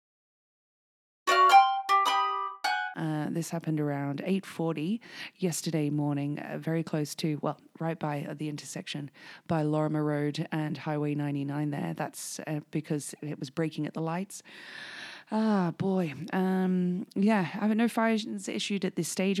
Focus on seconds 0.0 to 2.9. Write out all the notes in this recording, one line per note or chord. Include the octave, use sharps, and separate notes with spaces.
F#4 D5 D#5 F5
G5 C6 F6
G4
G4 B5 D#6
F#5 G#5 F#6 G6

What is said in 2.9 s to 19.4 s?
Uh, this happened around 8:40 yesterday morning, uh, very close to well, right by uh, the intersection by Lorimer Road and Highway 99. There, that's uh, because it was breaking at the lights. Ah, boy. Um, yeah, no fines issued at this stage.